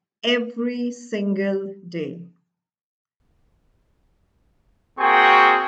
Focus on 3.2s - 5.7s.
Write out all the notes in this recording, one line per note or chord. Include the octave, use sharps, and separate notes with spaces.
A#3 C4 F#4 G#4 G5 C#6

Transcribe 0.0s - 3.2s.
every single day.